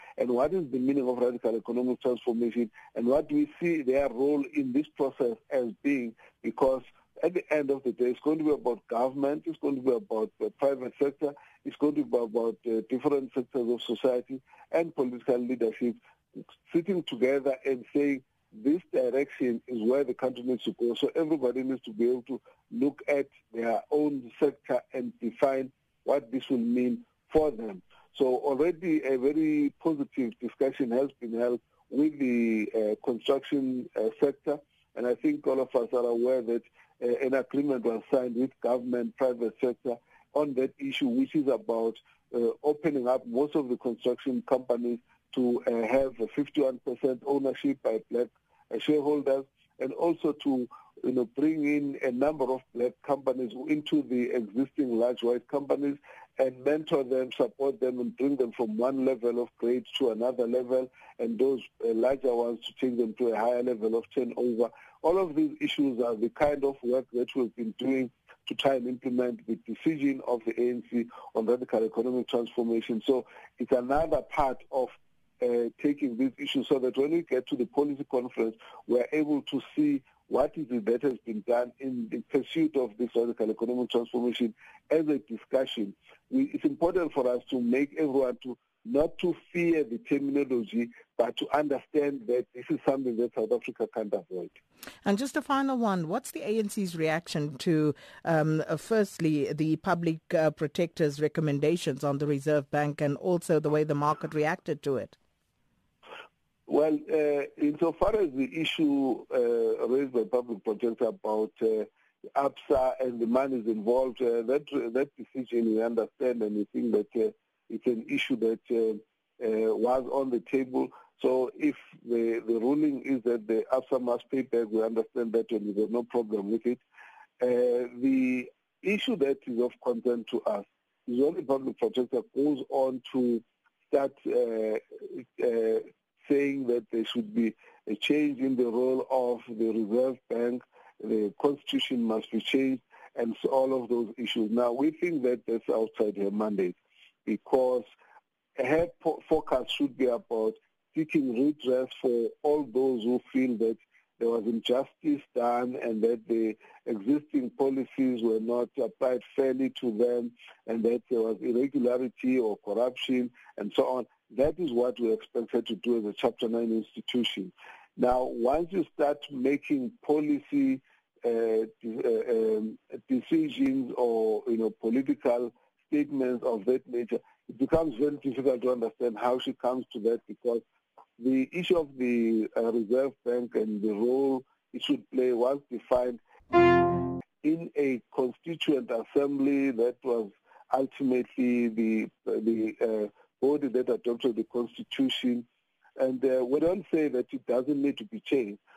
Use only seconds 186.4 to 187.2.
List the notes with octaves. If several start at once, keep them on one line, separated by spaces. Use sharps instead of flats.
F2 C3 F3 F4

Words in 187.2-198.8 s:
in a constituent assembly that was ultimately the the uh, body that adopted the constitution. And uh, we don't say that it doesn't need to be changed,